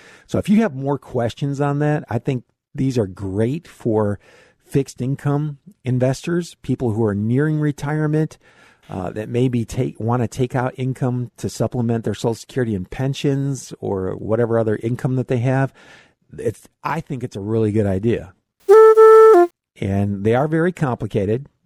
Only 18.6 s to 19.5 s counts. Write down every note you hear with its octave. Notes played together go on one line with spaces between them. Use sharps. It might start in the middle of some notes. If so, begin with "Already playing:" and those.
G4
A4
A4
F4